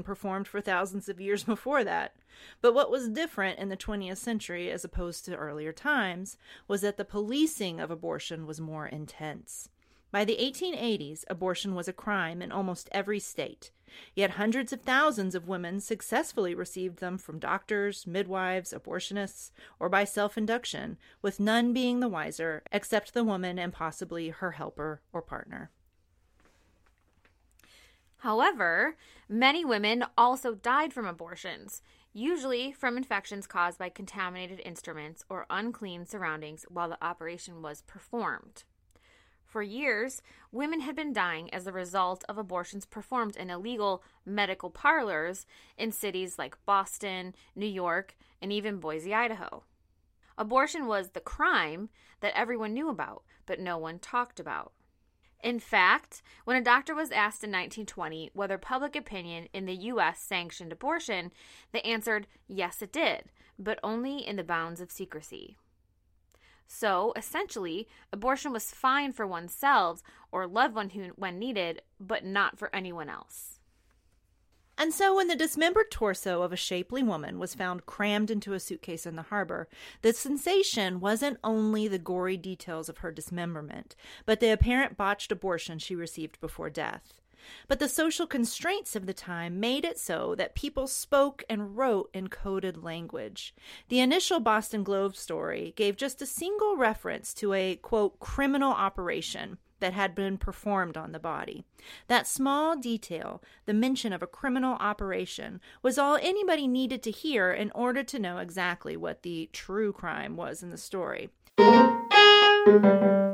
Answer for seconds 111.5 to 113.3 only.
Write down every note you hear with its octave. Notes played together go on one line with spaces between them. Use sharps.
G#3 A#4
A#3
C4
G#4
G#3
G3
G3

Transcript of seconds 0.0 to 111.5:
performed for thousands of years before that. But what was different in the 20th century as opposed to earlier times was that the policing of abortion was more intense. By the 1880s, abortion was a crime in almost every state. Yet hundreds of thousands of women successfully received them from doctors, midwives, abortionists, or by self induction, with none being the wiser except the woman and possibly her helper or partner. However, many women also died from abortions, usually from infections caused by contaminated instruments or unclean surroundings while the operation was performed. For years, women had been dying as a result of abortions performed in illegal medical parlors in cities like Boston, New York, and even Boise, Idaho. Abortion was the crime that everyone knew about, but no one talked about. In fact, when a doctor was asked in 1920 whether public opinion in the U.S. sanctioned abortion, they answered yes, it did, but only in the bounds of secrecy. So, essentially, abortion was fine for oneself or loved one who, when needed, but not for anyone else. And so, when the dismembered torso of a shapely woman was found crammed into a suitcase in the harbor, the sensation wasn't only the gory details of her dismemberment, but the apparent botched abortion she received before death. But the social constraints of the time made it so that people spoke and wrote in coded language. The initial Boston Globe story gave just a single reference to a, quote, criminal operation that had been performed on the body. That small detail, the mention of a criminal operation, was all anybody needed to hear in order to know exactly what the true crime was in the story.